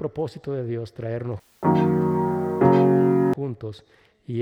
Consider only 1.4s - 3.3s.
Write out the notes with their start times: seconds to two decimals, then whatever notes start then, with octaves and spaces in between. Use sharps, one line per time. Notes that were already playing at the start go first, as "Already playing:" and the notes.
1.63 F#2 D#3 F#3 A#3
2.61 C#3 F#3 A#3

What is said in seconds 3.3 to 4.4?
juntos y